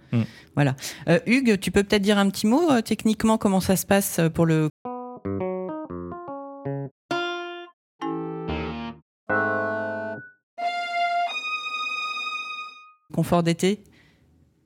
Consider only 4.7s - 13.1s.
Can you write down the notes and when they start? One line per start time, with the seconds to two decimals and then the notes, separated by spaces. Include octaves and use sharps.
4.85 B3
5.25 G2
5.40 F#3
5.69 D#4
5.90 F2
6.12 F4
6.28 C#4
6.65 C#3
7.11 F4
8.01 E3 C#4 E4 G4 A4 G#5
8.49 D#2 A#2
9.30 G#2 A3 C4 E5 F#6
10.62 F5
11.31 D#6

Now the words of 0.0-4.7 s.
Hmm. Voilà. Hugues, tu peux peut-être dire un petit mot techniquement comment ça se passe pour le